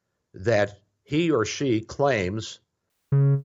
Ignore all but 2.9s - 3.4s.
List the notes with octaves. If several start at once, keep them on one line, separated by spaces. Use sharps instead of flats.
C#3